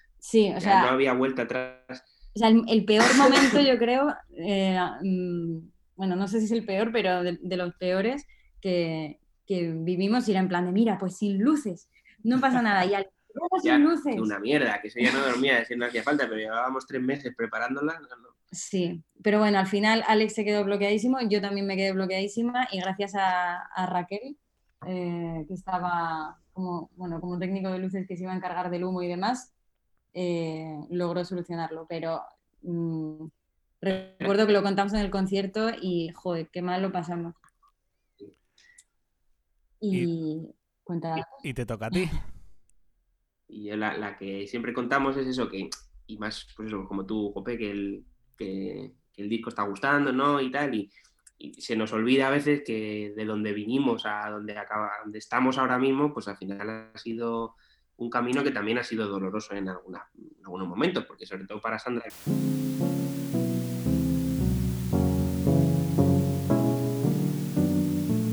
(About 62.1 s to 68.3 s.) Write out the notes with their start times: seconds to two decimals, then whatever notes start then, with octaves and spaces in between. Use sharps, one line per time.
62.27 D3 F3 G#3 C4
62.80 C#3 F3 A#3 C#4
63.33 B2 F#3 B3 E4
63.86 D2 C3 E3 G#3 C4
64.38 C#2 B2 F#3
64.91 E2 C#3 F#3 A#3 C#4
65.45 F#2 C#3 E3
65.98 F#2 C#3 F3
66.50 B2 G#3 C#4 E4 G#4
67.03 D3 F#3 A#3
67.57 F#2 D#3 F#3 B3 D4
68.09 A#2 F3 A3